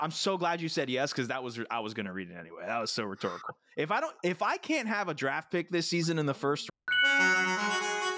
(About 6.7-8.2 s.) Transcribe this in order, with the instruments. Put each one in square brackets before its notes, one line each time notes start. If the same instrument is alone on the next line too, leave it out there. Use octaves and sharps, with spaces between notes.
[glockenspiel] F#6 C#7 F#7
[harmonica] C#4
F#3
F#3
F#3
G#3
F#4
G#4
F#4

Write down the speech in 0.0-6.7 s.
I'm so glad you said yes because that was I was going to read it anyway. That was so rhetorical. If I don't, if I can't have a draft pick this season in the first